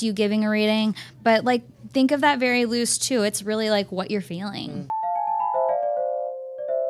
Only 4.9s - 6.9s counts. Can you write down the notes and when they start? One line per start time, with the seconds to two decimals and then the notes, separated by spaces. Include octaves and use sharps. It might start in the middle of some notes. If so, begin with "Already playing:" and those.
Already playing: A5
5.03 F5
5.16 G#5
5.27 A5
5.39 G#5 B5
5.54 C5 E5
5.69 D5 F5
5.83 D5
5.97 C5
6.58 D5
6.68 C5 E5